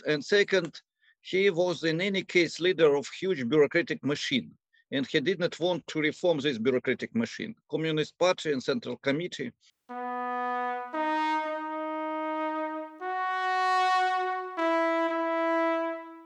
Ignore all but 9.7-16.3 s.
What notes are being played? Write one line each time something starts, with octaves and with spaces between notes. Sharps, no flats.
B3
D#4
D#4
F#4
E4
E4